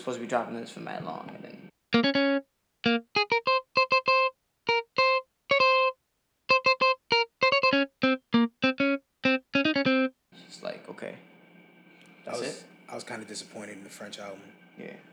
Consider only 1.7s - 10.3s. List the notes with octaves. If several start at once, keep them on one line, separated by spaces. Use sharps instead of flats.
A#3
C#4
C#4
A#3
G#4
A#4
C5
C5
C5
C5
A#4
C5
C#5
C5
C5
C5
C5
A#4
C5
C#5
C5
C#4
C4
A#3
C4
C#4
C4
C#4
D#4
C#4
C4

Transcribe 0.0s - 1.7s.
supposed to be dropping this for mad long, and then